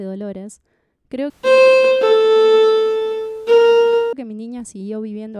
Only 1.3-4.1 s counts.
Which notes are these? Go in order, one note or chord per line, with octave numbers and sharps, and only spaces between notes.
C5
A4
A#4